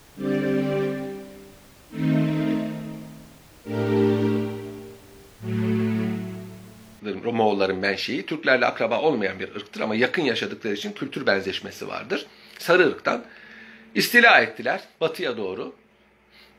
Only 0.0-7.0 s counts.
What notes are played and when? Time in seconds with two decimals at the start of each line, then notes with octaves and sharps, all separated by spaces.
0.15 D3 G3 C4 G4 D5
1.89 D#3 A3 C4 D#4
3.63 A2 A3 D4 G4 A#4
5.38 A2 F#3 A3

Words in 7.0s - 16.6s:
Moğolların menşei, Türklerle akraba olmayan bir ırktır ama yakın yaşadıkları için kültür benzeşmesi vardır. Sarı ırktan istila ettiler batıya doğru